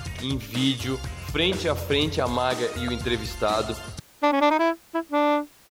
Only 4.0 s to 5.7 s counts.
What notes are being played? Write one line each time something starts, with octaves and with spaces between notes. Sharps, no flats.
D4
C#4
D4
D#4
E4
E4
D4